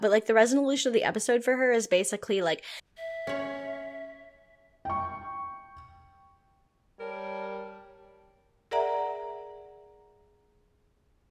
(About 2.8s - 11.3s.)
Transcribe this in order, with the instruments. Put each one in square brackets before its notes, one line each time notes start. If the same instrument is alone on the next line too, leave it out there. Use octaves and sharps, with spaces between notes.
[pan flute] E5
[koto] C#4 C#5
[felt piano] G5 C#6
[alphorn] G3 [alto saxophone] A#4 [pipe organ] C#5 A5
[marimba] G#4 A#4 D5 E5 F#5 A#5